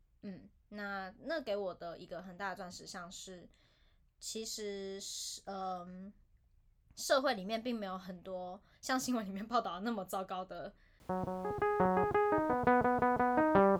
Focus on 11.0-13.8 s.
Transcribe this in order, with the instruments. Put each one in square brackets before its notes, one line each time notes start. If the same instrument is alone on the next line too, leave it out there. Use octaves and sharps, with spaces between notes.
[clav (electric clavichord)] F#3
F#3
G#4
G#4
F#3
G#4
G#4
D#4
B3
B3
B3
B3
B3
D#4
G3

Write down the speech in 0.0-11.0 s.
嗯，那那给我的一个很大的钻石，像是其实是嗯、社会里面并没有很多像新闻里面报道那么糟糕的